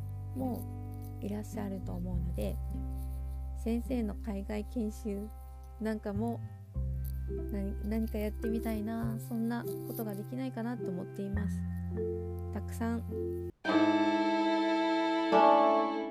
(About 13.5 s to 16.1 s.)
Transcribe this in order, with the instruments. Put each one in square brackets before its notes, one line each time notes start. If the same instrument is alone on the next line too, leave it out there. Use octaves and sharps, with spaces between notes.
[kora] G#2 G5 [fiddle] E4 A4
[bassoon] A3 [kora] C#4 D4